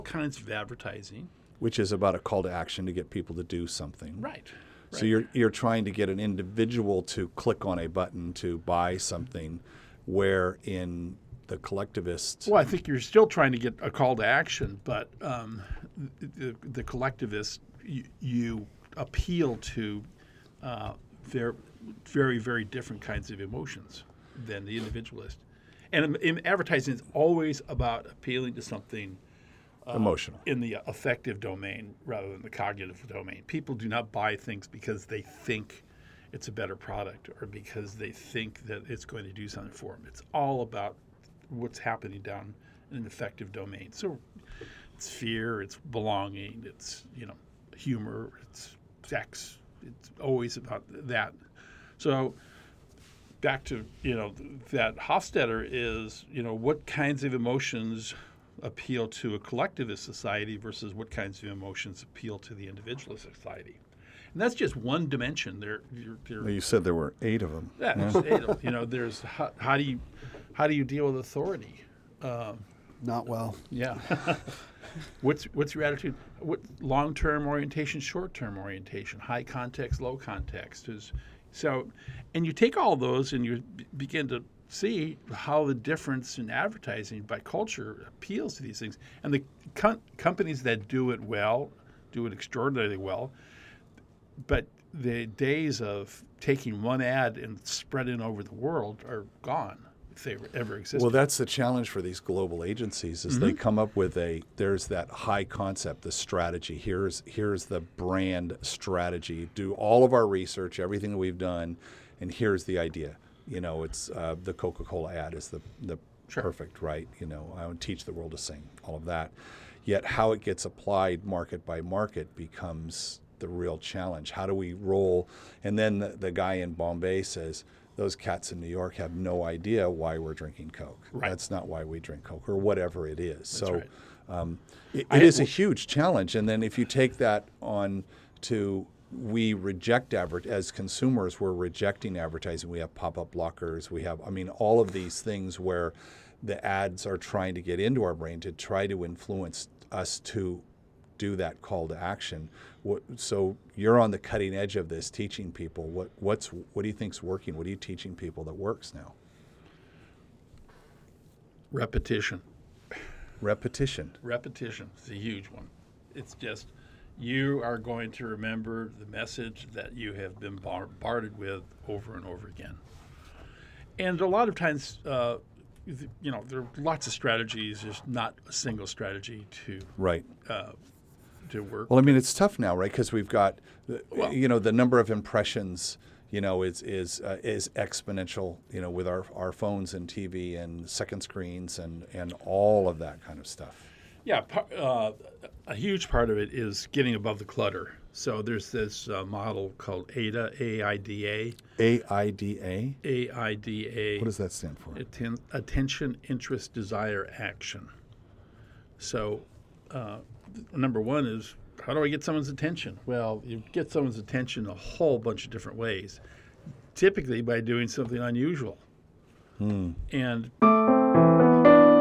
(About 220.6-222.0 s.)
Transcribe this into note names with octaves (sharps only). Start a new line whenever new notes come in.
A3 D6
C4
E3
B3
D4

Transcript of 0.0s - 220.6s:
kinds of advertising? Which is about a call to action to get people to do something. Right. So you're you're trying to get an individual to click on a button to buy something, where in the collectivist, Well, I think you're still trying to get a call to action, but um, the, the collectivist, you, you appeal to uh, very, very, very different kinds of emotions than the individualist. And in, in advertising, it's always about appealing to something Uh, emotional. in the affective domain rather than the cognitive domain. People do not buy things because they think it's a better product or because they think that it's going to do something for them. It's all about what's happening down in an affective domain. So it's fear, it's belonging, it's you know humor, it's sex. It's always about that. So back to you know that Hofstede is you know what kinds of emotions appeal to a collectivist society versus what kinds of emotions appeal to the individualist society, and that's just one dimension. There, there, there You said there were eight of them. yeah, there's eight of- you know, there's how, how do you how do you deal with authority? Um, Not well. Yeah. what's what's your attitude? What long term orientation, short term orientation, high context, low context is so, and you take all those and you begin to see how the difference in advertising by culture appeals to these things. And the com- companies that do it well do it extraordinarily well. But the days of taking one ad and spreading over the world are gone if they ever existed. Well, that's the challenge for these global agencies is they mm-hmm. come up with a there's that high concept, the strategy. Here's here's the brand strategy. Do all of our research, everything that we've done, and here's the idea. You know, it's uh, the Coca-Cola ad is the the Sure. perfect, right? You know, I would teach the world to sing, all of that. Yet how it gets applied market by market becomes the real challenge. How do we roll? And then the, the guy in Bombay says, those cats in New York have no idea why we're drinking Coke. Right. That's not why we drink Coke, or whatever it is. so right. um, it, I- it is a huge challenge. And then if you take that on to we reject advert as consumers, we're rejecting advertising. We have pop-up blockers. We have, I mean, all of these things where the ads are trying to get into our brain to try to influence us to do that call to action. So you're on the cutting edge of this, teaching people what what's what do you think's working? What are you teaching people that works now? repetition. Repetition. Repetition is a huge one. It's just you are going to remember the message that you have been bombarded with over and over again. And a lot of times, uh, you know, there are lots of strategies. There's not a single strategy to Right. to work. Well, I mean, it's tough now, right? Because we've got, uh, Well- you know, the number of impressions, you know, is is uh, is exponential. You know, with our, our phones and TV and second screens and and all of that kind of stuff. Yeah, uh, a huge part of it is getting above the clutter. So there's this uh, model called AIDA, A-I-D-A, AIDA. A-I-D-A. What does that stand for? Atten- attention, interest, desire, action. So, uh, number one is how do I get someone's attention? Well, you get someone's attention a whole bunch of different ways. Typically by doing something unusual. And